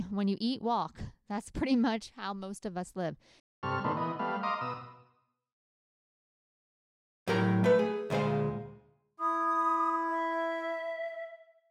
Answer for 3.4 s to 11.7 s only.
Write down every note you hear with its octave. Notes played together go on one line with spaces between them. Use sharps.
G2 C3 A4 C#6 F6
A#2 D3 D#3 A3 B3 C4
E3 B3 D#5
G3 A3 B3 F5
D#5 F5 A#5 C6 D6 D#6
B2 D#6 E6
A2 F#3 G4 A#4 A#5
A3 B4
G#4
D2 A#2 G#3 C5 F5
E4 D#6
E5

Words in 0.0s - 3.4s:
When you eat, walk. That's pretty much how most of us live.